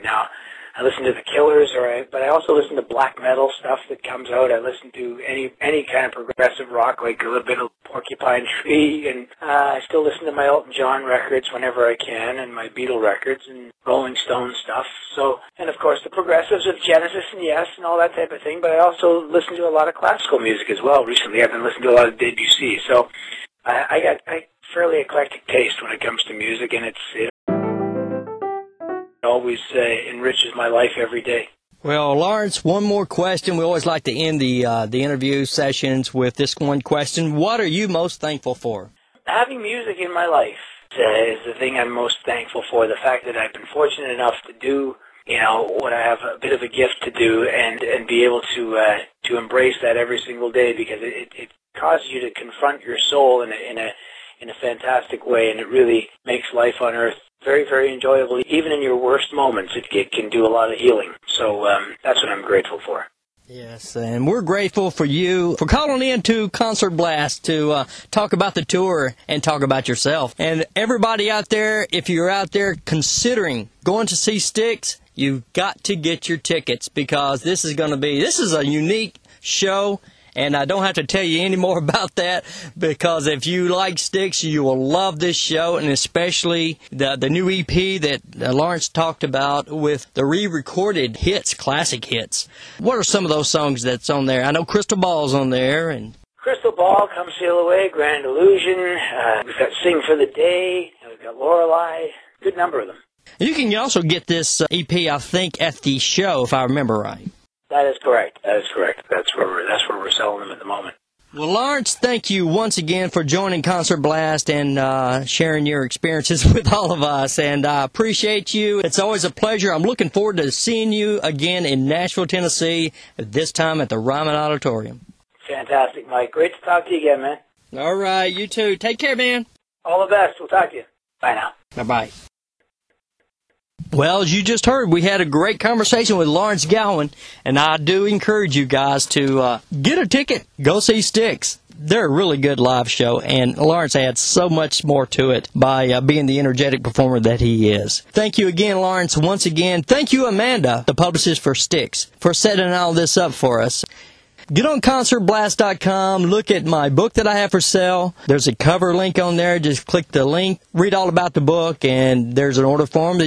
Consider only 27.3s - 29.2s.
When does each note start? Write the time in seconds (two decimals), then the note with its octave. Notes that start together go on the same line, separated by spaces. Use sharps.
27.48 A2 E3 G3 E4
27.63 A4
27.79 G4
27.95 C4
28.11 C4
28.27 A4
28.42 G4
28.80 E4
28.89 F#4